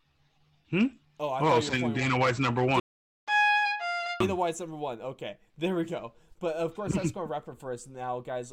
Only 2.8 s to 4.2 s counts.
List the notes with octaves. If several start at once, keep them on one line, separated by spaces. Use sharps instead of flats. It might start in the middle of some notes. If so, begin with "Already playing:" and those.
G#5
F5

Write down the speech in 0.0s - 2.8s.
Hmm. Oh, I oh, saying Dana White's number one.